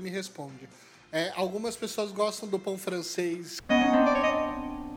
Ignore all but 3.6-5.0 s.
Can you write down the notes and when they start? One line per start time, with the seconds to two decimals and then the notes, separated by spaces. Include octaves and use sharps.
3.69 B3 C#4 D#5
3.81 C#4 D#4
3.93 C4 D4
4.06 D5
4.15 C#5
4.23 D#5